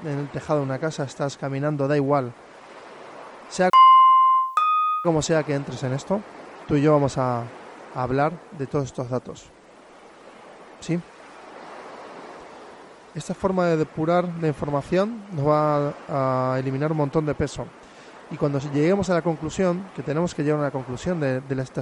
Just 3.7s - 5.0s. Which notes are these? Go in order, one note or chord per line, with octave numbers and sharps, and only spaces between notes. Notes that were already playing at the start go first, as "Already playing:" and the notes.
C6
D#6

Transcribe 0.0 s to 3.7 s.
el, tejado de una casa, estás caminando, da igual. Sea